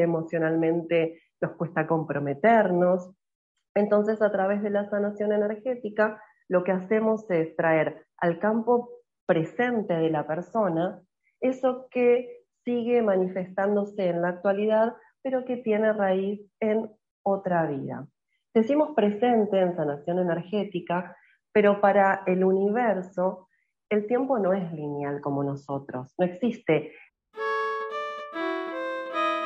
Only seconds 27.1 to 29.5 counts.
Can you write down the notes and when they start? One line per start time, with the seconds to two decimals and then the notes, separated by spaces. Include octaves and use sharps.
27.35 A4 C#5
27.91 D5
28.33 E4 F#4
28.72 C5
29.10 E4 D#5